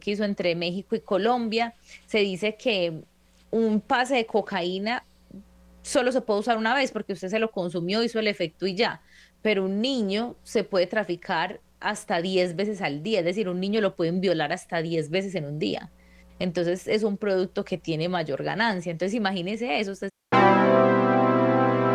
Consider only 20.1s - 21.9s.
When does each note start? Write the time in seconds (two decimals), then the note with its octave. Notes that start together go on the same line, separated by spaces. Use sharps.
20.32 B2 G3 C4 E4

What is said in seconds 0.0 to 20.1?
que hizo entre México y Colombia, se dice que un pase de cocaína solo se puede usar una vez porque usted se lo consumió, hizo el efecto y ya. Pero un niño se puede traficar hasta 10 veces al día, es decir, un niño lo pueden violar hasta 10 veces en un día. Entonces es un producto que tiene mayor ganancia. Entonces imagínese eso, usted